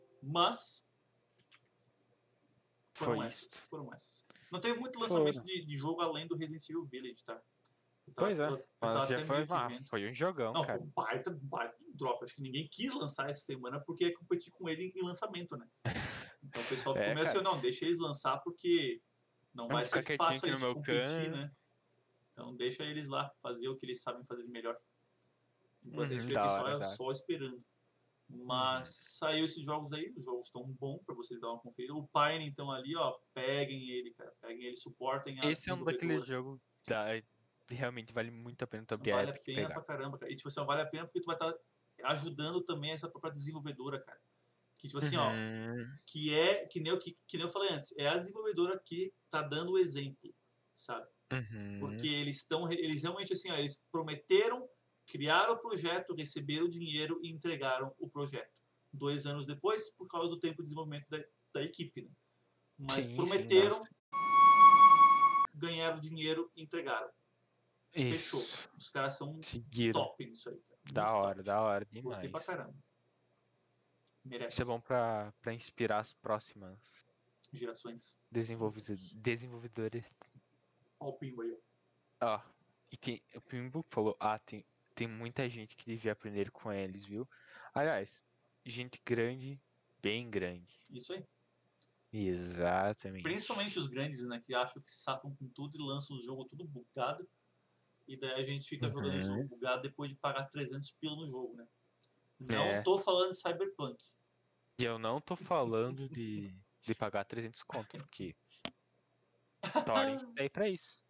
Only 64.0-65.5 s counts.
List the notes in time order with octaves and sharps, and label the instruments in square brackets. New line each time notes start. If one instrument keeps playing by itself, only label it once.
[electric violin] C#6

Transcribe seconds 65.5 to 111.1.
ganharam dinheiro e entregaram. Isso. Fechou. Os caras são Seguiram. top nisso aí, cara. Da Muito hora, top. da hora demais. Gostei pra caramba. Merece. Isso é bom pra, pra inspirar as próximas Gerações. desenvolvedores. desenvolvedores. Ó o Pimbo aí, ó. E tem, o Pimbo falou, ah, tem, tem muita gente que devia aprender com eles, viu? Aliás, gente grande, bem grande. Isso aí. Exatamente. Principalmente os grandes, né? Que acham que se safam com tudo e lançam o jogo tudo bugado. E daí a gente fica jogando o Uhum. jogo bugado depois de pagar 300 pila no jogo, né? Não É. tô falando de Cyberpunk. E eu não tô falando de, de pagar 300 conto, porque Torrent aí pra isso.